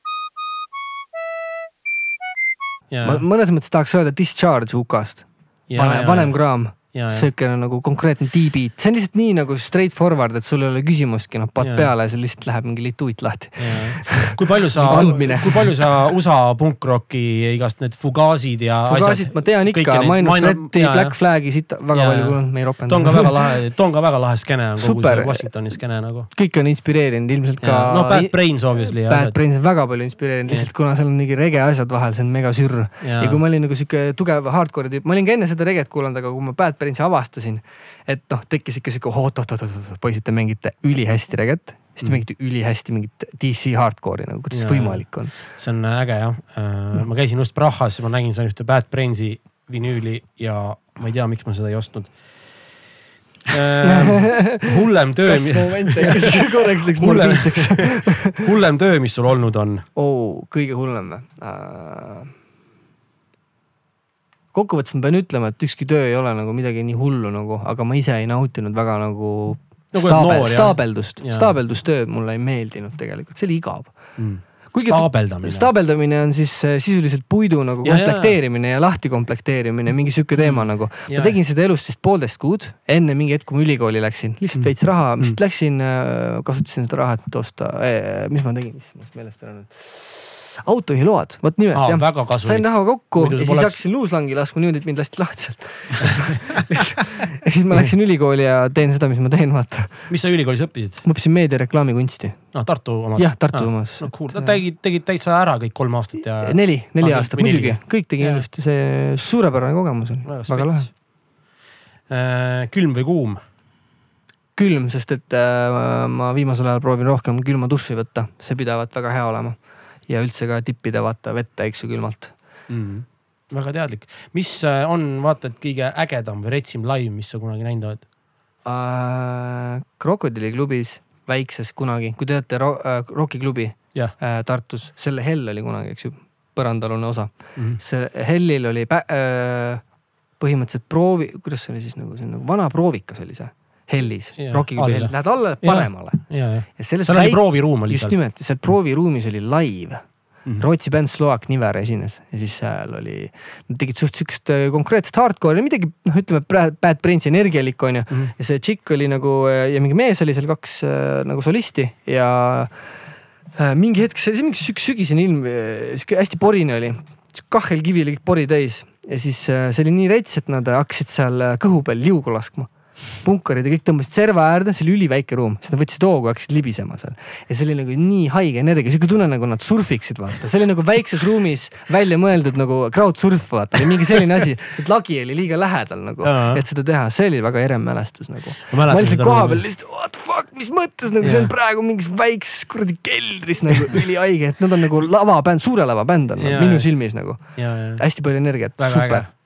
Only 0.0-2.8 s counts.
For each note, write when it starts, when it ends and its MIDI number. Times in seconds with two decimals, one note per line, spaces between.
0.05 0.27 87
0.37 0.64 87
0.73 1.02 85
1.13 1.65 76
1.86 2.15 98
2.20 2.35 78
2.36 2.52 96
2.60 2.75 85